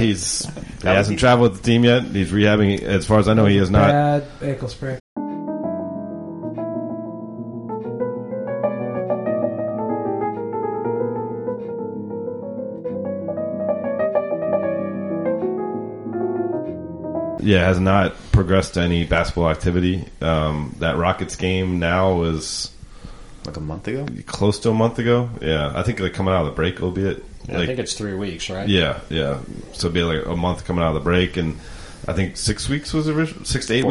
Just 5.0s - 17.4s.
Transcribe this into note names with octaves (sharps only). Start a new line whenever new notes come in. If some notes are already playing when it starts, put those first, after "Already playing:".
G#3 D4
E3
G#3 D#4
F#2 E4
C#3 E4
G#3
E3
E3
A#2 D#4
A3 E4
A#2 D#4
A3 E4
F3 E4
A3
A#2
A#2
G#3 A4
B2 A#4
G#3 B4
G#3
G#3 C5
B2 C#5
G#3 D5
B2
F#3 C#5
A3 D5
A2 D#5
A2 D5
A2 D#5
D#5
A3 A4
A2 G#4
A2 G4
G3 G#4
G3 A#4
G3 A4
G#4
G3
A4
A#2 A#4
A#4
A#2 B4
G3 A4
G3 A#4
G#3 B4
A#4
F3
A#4
G#2 A4
G#2
F3 A#4
G#3 B4
G#3 C#5
G#3 C5
E3
B4
G2 C5
G2 C#5
E3
D5
A3 D#5
G2
D#5
A3 D5
A3 C#5
G3 D#5
G3 D5
E3 D5
D#5
G2
D5
E3 C#5
G2
G2
E3
A3 C5
A3 F#4
A3 G#4
A2
A3
A2
F4
A3 F#4
A2 F4
C3 D#4
F2
E3
C3 D#4
E3 E4